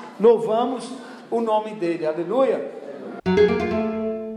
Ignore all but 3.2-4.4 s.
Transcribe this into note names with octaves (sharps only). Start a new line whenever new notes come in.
F#3
G#4
A#3
F4
A3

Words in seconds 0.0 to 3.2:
louvamos o nome dele. Aleluia.